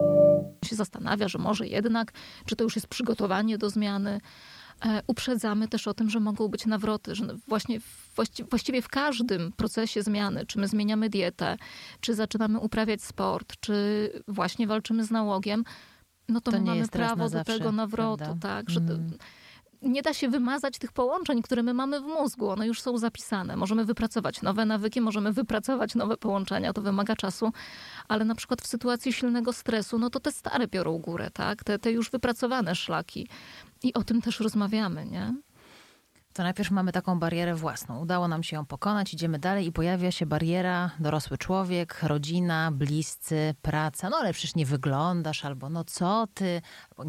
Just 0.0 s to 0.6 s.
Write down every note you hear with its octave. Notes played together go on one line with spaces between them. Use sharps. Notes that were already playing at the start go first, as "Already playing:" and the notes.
Already playing: G2 D3 F3 D5